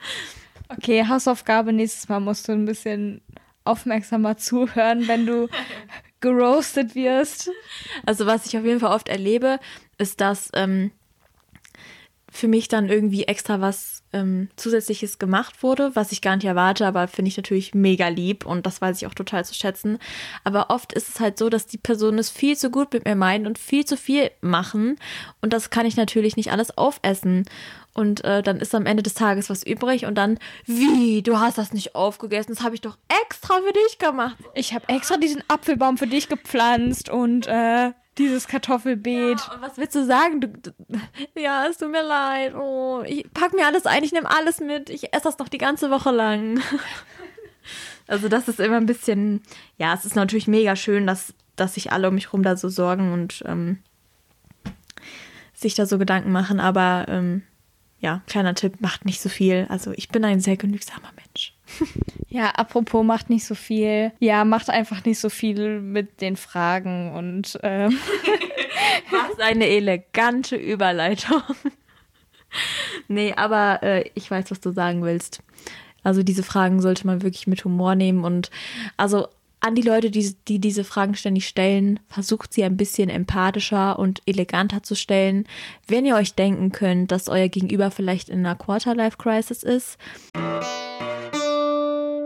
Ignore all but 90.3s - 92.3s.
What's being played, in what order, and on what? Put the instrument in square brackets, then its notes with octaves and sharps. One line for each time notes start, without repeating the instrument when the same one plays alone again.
[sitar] E2 A2
B3
A#2
D4